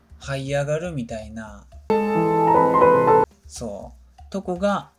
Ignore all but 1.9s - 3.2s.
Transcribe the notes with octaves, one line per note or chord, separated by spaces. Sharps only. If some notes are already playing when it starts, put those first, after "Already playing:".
Already playing: G#3 A4 A5
E3
A#5
C4 B4 B5
C6
B4 B5
C3
A4 A5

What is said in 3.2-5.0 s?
そう、とこが